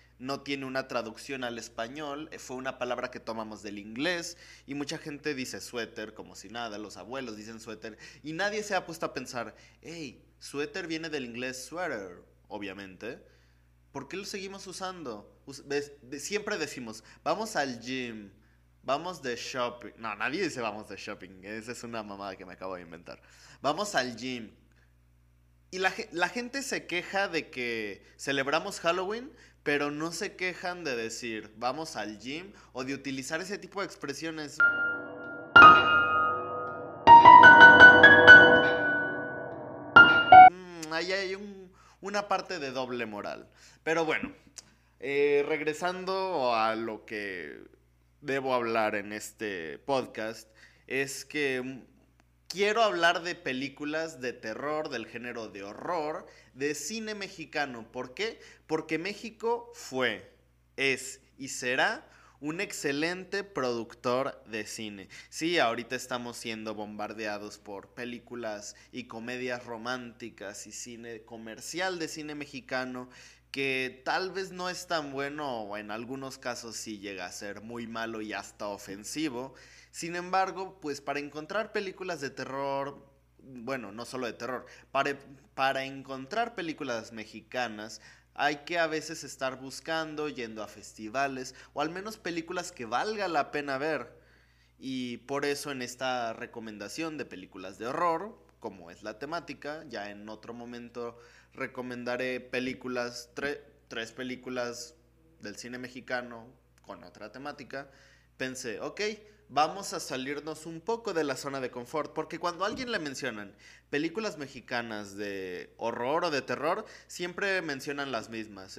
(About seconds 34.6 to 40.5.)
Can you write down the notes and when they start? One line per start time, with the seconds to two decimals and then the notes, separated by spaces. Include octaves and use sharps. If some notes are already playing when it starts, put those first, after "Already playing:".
Already playing: F6
35.56 F6
35.62 D#6
37.07 A#5
37.25 B5
37.43 F#6
37.61 F#6
37.80 F#6
38.03 G#6
38.28 F#6
39.96 F6
40.32 F#5